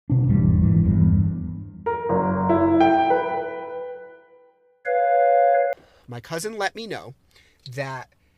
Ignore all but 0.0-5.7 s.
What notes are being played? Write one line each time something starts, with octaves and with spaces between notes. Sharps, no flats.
B2 D4
G#1 E2 C3 G3
F#1 G#2 E3
E2 G2
A#4
F#1
E4
G5
B4
B4 C#5 F5